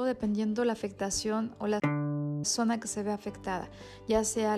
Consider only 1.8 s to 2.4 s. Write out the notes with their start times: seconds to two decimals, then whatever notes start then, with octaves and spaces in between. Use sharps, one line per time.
1.83 D3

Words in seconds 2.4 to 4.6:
zona que se ve afectada, ya sea